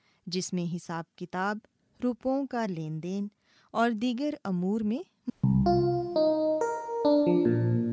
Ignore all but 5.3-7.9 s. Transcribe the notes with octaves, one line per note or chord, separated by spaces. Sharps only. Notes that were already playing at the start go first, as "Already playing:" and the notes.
C2
F4
D#4
A#4
D4
F3
A#2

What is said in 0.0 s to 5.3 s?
جس میں حساب کتاب، روپوں کا لین دین اور دیگر امور میں